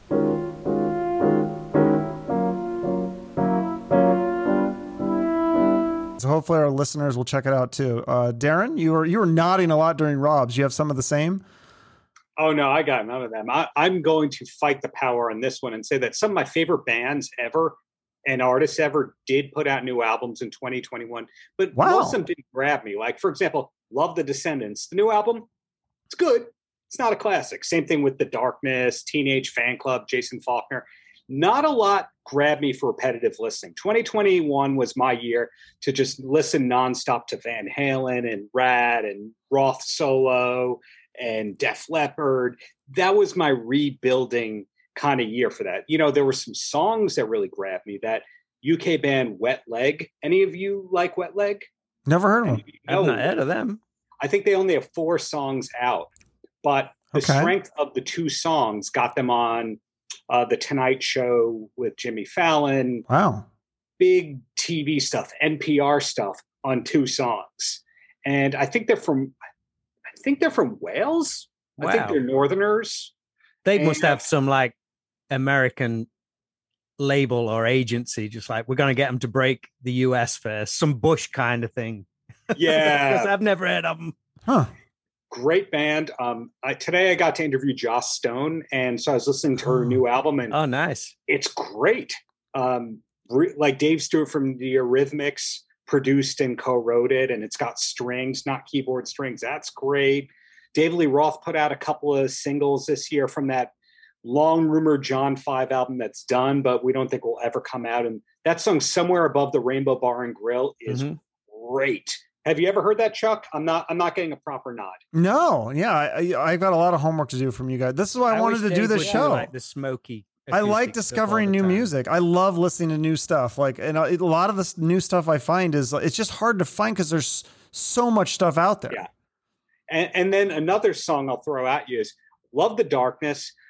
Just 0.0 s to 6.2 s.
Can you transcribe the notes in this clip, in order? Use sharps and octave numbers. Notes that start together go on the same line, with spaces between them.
D#3 G#3 C#4 F4 F#4 A#4
D#3 G#3 C#4 F4 F#4 A#4
D#3 G#3 C#4 F#4 A#4
D#3 G#3 C#4 E4 F#4 A#4
F#3 A#3 C#4 F4
F#3 A#3 C#4
F#3 A#3 C#4 E4
F#3 A#3 C#4 F4
G3 B3 D4
G3 B3 D4 E4
G3 B3 D4